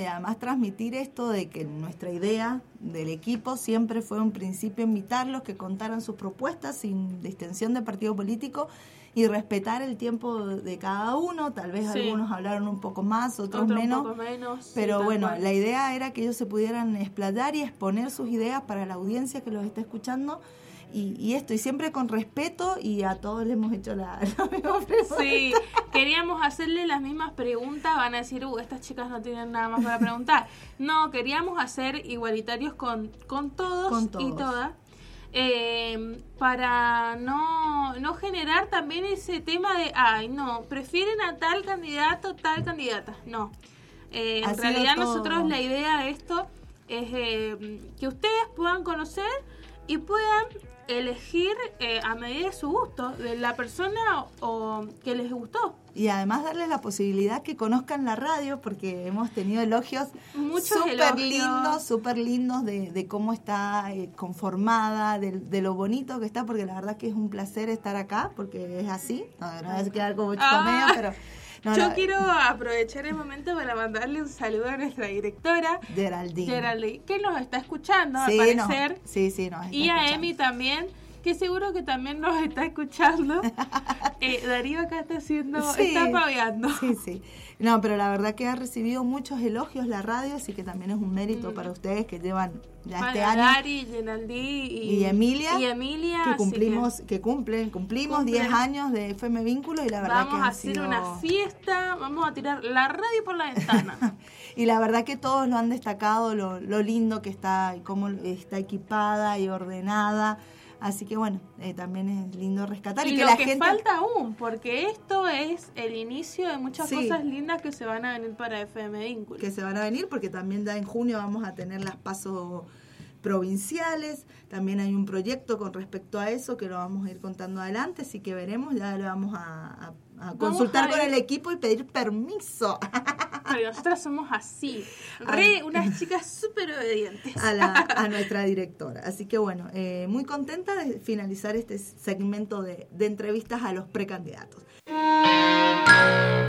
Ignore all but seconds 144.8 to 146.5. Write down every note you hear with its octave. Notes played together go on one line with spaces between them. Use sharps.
D#4 A#5
F3
B1 F6 G#6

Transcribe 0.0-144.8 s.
además transmitir esto de que nuestra idea del equipo siempre fue un principio invitarlos que contaran sus propuestas sin distinción de partido político y respetar el tiempo de cada uno. Tal vez Sí. algunos hablaron un poco más, otros Otro un menos. poco menos, sí, pero bueno, cual. la idea era que ellos se pudieran explayar y exponer sus ideas para la audiencia que los está escuchando. Y, y esto, y siempre con respeto, y a todos les hemos hecho la, la misma pregunta. Sí, queríamos hacerle las mismas preguntas. Van a decir, uh, estas chicas no tienen nada más para preguntar. No, queríamos hacer igualitarios con, con todos Con y todas. eh, para no, no generar también ese tema de, ay, no, prefieren a tal candidato, tal candidata. No. Eh, en realidad todo. nosotros la idea de esto es eh, que ustedes puedan conocer y puedan elegir eh, a medida de su gusto, de la persona o, que les gustó. Y además darles la posibilidad que conozcan la radio, porque hemos tenido elogios súper lindos, súper lindos de, de cómo está eh, conformada, de, de lo bonito que está, porque la verdad que es un placer estar acá, porque es así. No, no es quedar como chico Ah, medio, pero... no, Yo la- quiero aprovechar el momento para mandarle un saludo a nuestra directora, Geraldine. Geraldine, que nos está escuchando, Sí, al no, parecer. sí, sí, nos está y a escuchando. Emi también, que seguro que también nos está escuchando. Eh, Darío acá está haciendo, Sí. está paveando. Sí, sí. No, pero la verdad que ha recibido muchos elogios la radio, así que también es un mérito para ustedes que llevan ya este año. Dari, Genaldi y, y Emilia, y Emilia, que cumplimos, que, cumplen, cumplimos Cumplen. 10 años de FM Vínculo y la verdad vamos que a ha hacer sido- una fiesta, vamos a tirar la radio por la ventana. y la verdad que todos lo han destacado, lo, lo lindo que está y cómo está equipada y ordenada. Así que bueno, eh, también es lindo rescatar. Y, y que lo la que gente. falta aún, porque esto es el inicio de muchas Sí. cosas lindas que se van a venir para FM Vínculo. que se van a venir porque también ya en junio vamos a tener las pasos provinciales, también hay un proyecto con respecto a eso que lo vamos a ir contando adelante, así que veremos, ya lo vamos a, a- a consultar a con el equipo y pedir permiso Pero nosotras somos así, re unas chicas súper obedientes. a, la, a nuestra directora. Así que bueno, eh, muy contenta de finalizar este segmento de, de entrevistas a los precandidatos.